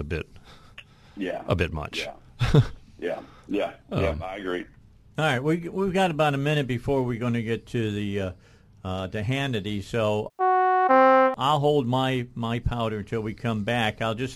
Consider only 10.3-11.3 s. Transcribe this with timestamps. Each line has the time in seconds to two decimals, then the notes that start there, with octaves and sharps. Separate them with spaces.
10.40 F#4
10.89 C4